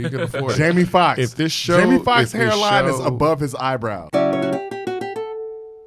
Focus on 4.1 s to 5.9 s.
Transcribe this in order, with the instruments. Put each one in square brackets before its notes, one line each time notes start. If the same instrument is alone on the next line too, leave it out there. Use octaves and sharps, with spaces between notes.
[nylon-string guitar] C#3 F#3 C#4 E4 D5
C#5
F#4
G4
G4
F#4
G4
A4